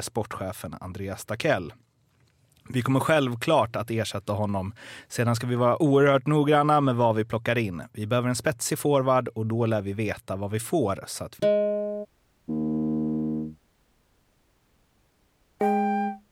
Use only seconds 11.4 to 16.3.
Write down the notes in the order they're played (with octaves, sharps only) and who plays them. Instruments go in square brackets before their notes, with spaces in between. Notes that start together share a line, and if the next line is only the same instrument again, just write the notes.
[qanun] G#3
[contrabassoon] D#2
[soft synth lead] G#3 [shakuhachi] G5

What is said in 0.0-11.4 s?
sportchefen Andreas Dackell. Vi kommer självklart att ersätta honom. Sedan ska vi vara oerhört noggranna med vad vi plockar in. Vi behöver en spetsig forward och då lär vi veta vad vi får så att